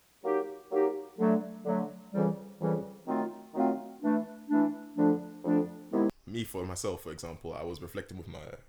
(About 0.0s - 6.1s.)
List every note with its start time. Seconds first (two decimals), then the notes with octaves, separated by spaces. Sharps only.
0.23 F#3 A#3 D#4 G4
0.71 F#3 A#3 D#4 G4
1.18 D3 F#3 A3
1.66 D3 F#3 A3
2.12 F2 C#3 E3 G3
2.60 F2 C#3 E3 G3
3.07 D#3 F#3 A3 C4 F4
3.54 D#3 F#3 A3 C4 F4
4.02 E3 A3 D4
4.49 E3 A3 D4
4.95 F2 D3 F3 A3 D4
5.44 F2 D3 F3 A3 D4
5.91 C3 D#3 G#3 B3 E4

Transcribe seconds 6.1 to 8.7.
me for myself for example i was reflecting with my